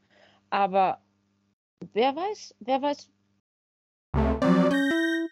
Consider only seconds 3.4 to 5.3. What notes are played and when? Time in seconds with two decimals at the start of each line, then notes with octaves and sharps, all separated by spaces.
4.14 C#2 C3 A3
4.42 F3 F#3 C4 D5
4.71 C#4 G6 A#6
4.91 E4